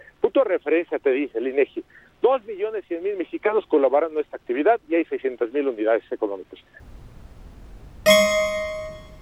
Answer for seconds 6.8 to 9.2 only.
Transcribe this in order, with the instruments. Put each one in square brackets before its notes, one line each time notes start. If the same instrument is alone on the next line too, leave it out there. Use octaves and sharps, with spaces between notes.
[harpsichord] D#5 C6 C#6